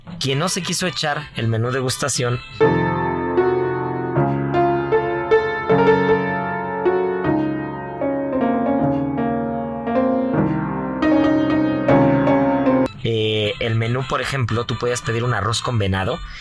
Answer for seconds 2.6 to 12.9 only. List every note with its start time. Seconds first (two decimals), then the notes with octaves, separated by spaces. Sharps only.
2.61 F2 C3 D#3 A4
3.37 F#4
4.15 C#2 C#3
4.54 F4
4.92 A4
5.31 A4
5.69 F#2 C#3 A4
5.78 A#4
5.87 A4
6.09 A4
6.85 F#4
7.24 C#2 C#3 D#4
8.01 C#4
8.32 C4
8.41 A#3
8.54 C4
8.66 C#4
8.79 D#2 C#3
9.18 A#3
9.87 A#3
9.95 C4
10.33 C2 C3 D#3
11.02 D#4
11.11 C#4
11.24 D#4
11.50 D#4
11.88 C#2 C3 D#3 C#4
12.27 C#4
12.66 C4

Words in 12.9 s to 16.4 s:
eh, el menú, por ejemplo, tú podías pedir un arroz con venado,